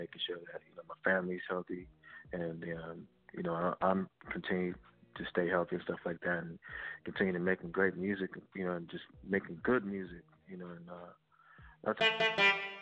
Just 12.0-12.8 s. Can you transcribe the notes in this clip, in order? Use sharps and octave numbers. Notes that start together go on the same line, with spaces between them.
A3
A3
G3